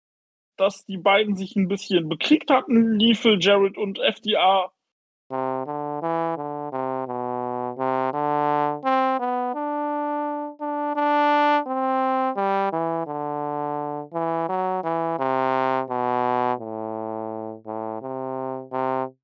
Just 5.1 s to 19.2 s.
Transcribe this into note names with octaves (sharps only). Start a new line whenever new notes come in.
C3
D3
E3
D3
C3
B2
C3
D3
C4
B3
D4
D4
D4
C4
G3
E3
D3
E3
F#3
E3
C3
B2
A2
A2
C3
C3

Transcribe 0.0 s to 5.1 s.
dass die beiden sich ein bisschen bekriegt hatten, Liefel, Jared und FDR